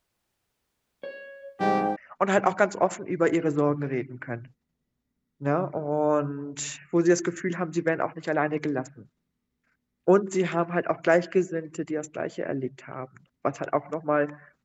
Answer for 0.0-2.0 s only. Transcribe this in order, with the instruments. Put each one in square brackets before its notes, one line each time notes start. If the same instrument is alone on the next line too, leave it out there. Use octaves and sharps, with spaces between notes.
[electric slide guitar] C#5
[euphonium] G#2 [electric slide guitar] C3 E3 G3 [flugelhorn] G4 [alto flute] G5